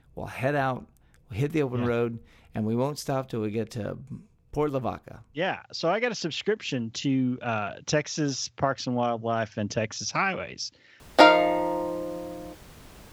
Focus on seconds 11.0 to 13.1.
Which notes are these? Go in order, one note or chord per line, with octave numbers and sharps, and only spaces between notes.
F3 D#4 A#4 F5